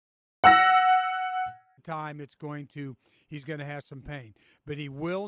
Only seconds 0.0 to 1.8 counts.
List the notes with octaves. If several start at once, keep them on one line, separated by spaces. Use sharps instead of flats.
F#5 E6 A#6